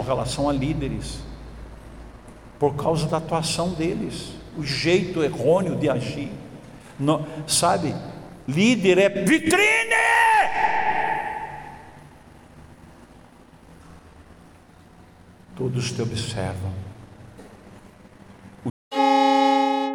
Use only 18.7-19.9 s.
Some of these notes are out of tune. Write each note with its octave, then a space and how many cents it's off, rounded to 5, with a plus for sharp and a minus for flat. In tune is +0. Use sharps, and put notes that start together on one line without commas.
C#4 -30 G#4 +30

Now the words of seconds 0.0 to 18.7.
relação a líderes, por causa da atuação deles, o jeito errôneo de agir. Não, sabe, líder é vitrine! Todos te observam. O